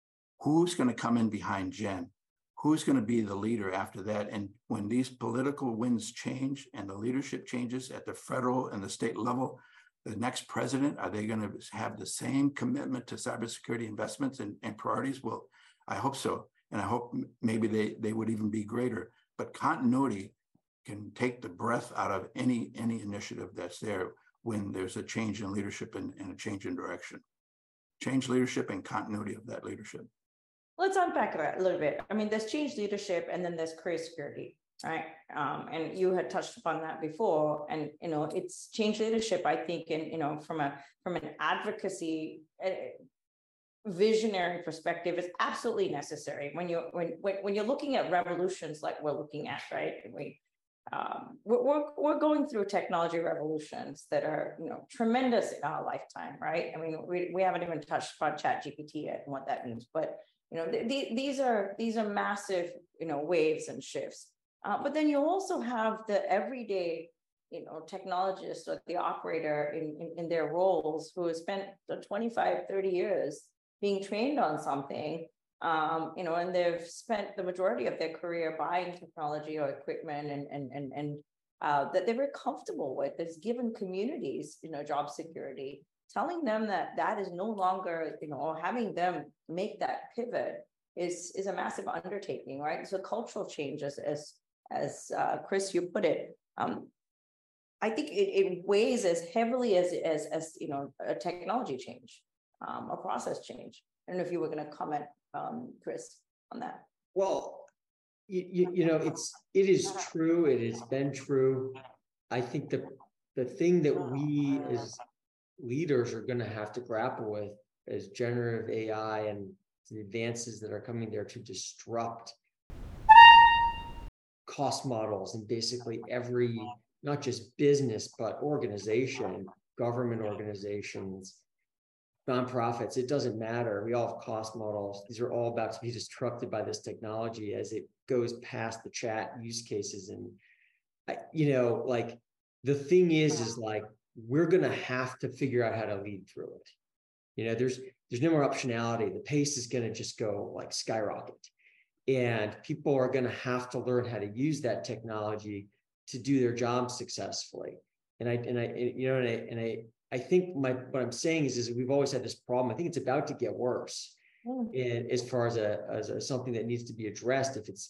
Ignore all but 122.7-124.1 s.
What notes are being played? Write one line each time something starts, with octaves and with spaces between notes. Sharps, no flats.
A5
A#5